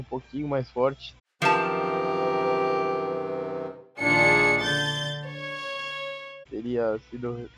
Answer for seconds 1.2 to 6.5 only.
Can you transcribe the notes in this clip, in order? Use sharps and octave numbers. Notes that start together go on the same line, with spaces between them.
F#2 C3 D#3 F3 G4 A#4 B4 A5
A#1 D#3 D4 F4 G#4 C#7
D3 G6 A6
C#5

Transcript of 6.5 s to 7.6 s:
teria sido